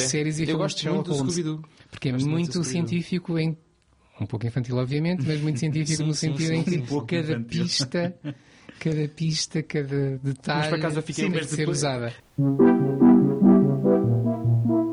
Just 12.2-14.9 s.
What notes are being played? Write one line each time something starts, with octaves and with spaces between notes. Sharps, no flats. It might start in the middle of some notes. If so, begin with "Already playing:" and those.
C#3
G3 B3 E4 G4
C#3
G3 B3 E4 G4
C#3
G3 B3 E4 G4
C#3
G3 B3 E4 G4
A#2
A#3 E4
A#2
A#3 E4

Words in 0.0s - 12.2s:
séries e Eu filmes gosto de Sherlock muito Holmes. Scooby-Doo. Porque é muito científico em... Um pouco infantil, obviamente, mas muito científico Sim, no sim, sentido sim, em que sim. Cada pista, cada pista, cada detalhe Mas por acaso eu fiquei- tem mas de ser depois- usada.